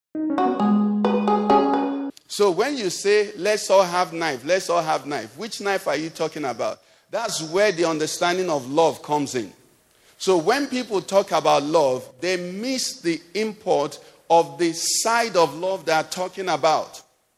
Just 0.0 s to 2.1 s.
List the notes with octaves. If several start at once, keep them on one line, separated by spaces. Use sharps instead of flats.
D#4
C#4
F#4
B3
G#3 G#4
B4
G#4
C#4 G#4
B4